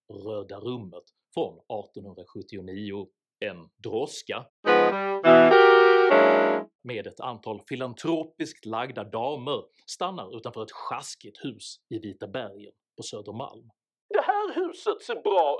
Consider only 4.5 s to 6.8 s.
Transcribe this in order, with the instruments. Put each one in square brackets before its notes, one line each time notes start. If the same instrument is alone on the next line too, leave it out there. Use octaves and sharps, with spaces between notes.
[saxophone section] F3 G#3 B3 D#4 B4 F#5
G3
B2 E3
F#4 G4 A#4
F#3 G#3 A#3 C#4 D4 E4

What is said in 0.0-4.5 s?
“Röda rummet” från 1879. En droska